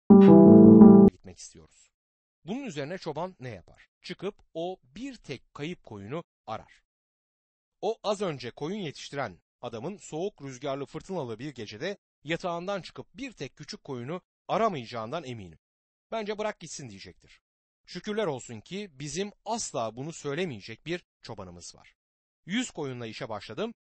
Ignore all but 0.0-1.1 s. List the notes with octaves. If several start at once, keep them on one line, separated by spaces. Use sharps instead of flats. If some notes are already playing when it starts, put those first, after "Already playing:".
G3
E3
A2
A2
G3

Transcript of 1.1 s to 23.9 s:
gitmek istiyoruz. Bunun üzerine çoban ne yapar? Çıkıp o bir tek kayıp koyunu arar. O az önce koyun yetiştiren adamın soğuk rüzgarlı fırtınalı bir gecede yatağından çıkıp bir tek küçük koyunu aramayacağından eminim. Bence bırak gitsin diyecektir. Şükürler olsun ki bizim asla bunu söylemeyecek bir çobanımız var. Yüz koyunla işe başladım